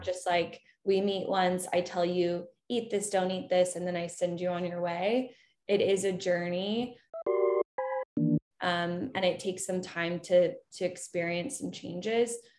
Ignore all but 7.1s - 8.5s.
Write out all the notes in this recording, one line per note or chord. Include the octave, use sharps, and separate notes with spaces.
E5
F#4 G4 A#4 D5 C6
C5 G#5 B5
D#3 E3 A#3 D4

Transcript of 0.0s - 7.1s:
just like we meet once, I tell you eat this, don't eat this, and then I send you on your way. It is a journey.